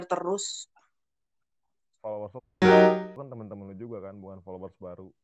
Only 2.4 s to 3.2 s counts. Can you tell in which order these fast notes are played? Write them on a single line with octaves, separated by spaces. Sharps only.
F#3 A#4 G4 D#4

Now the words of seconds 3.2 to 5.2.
kan temen-temen lu juga kan bukan followers baru